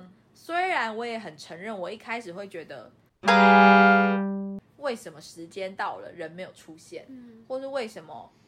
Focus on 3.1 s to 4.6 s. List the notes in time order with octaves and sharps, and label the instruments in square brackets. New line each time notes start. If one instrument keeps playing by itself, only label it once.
[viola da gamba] G3 [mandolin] G#4 B4 A#5 [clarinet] F5